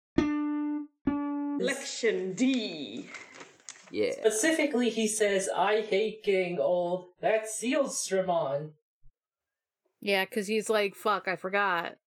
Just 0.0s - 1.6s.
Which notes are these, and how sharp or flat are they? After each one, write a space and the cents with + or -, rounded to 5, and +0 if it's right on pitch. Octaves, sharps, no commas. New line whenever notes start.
D4 +15
D4 -35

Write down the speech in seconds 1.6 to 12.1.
Selection D. Yeah. Specifically, he says, "I hate getting old." That's Sealsdramon. yeah, because he's like, "Fuck, I forgot.